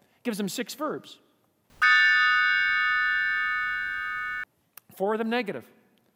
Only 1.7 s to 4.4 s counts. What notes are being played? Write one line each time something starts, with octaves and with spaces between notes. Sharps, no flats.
D#6 F#6 G6 A6 C#7